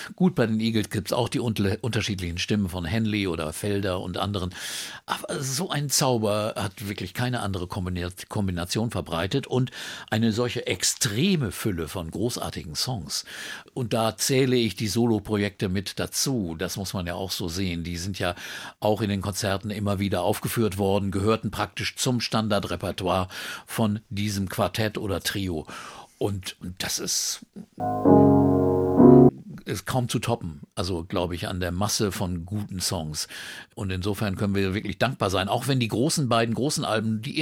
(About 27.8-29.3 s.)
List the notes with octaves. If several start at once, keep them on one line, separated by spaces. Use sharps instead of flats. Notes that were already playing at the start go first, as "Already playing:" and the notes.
Already playing: G#1 G#2
F#2 C#3 G#3
C#2 C#3 F#3 B3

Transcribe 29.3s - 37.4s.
ist kaum zu toppen. Also glaube ich an der Masse von guten Songs. Und insofern können wir wirklich dankbar sein, auch wenn die großen beiden großen Alben die